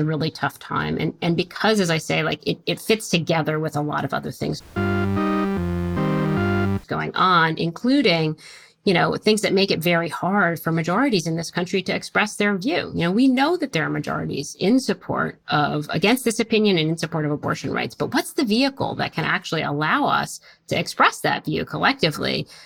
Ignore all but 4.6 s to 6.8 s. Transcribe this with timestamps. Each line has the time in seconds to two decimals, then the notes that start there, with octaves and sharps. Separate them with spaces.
4.76 G2 F4
5.16 G3 D#4
5.56 F2
5.96 D#3 G3 C4
6.37 G2 F4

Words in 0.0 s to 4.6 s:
really tough time, and and because, as I say, like it it fits together with a lot of other things